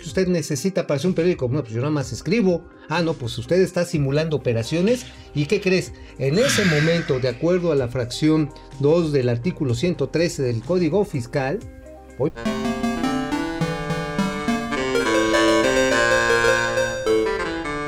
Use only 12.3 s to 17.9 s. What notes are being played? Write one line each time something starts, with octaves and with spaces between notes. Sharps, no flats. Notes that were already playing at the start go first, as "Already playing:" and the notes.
A#2
C3 A3
A#3
A#3
E3
D3 C4
E3 D4
D3 E3
E3
G3
A#3
D3
C3
A#2 A#4
A2
C5
A2 D5
D5
C3 C5
C5
A#2 D5
C5
A#4
A#4
C5
C5
A2 A4
G3
F3
E3
D3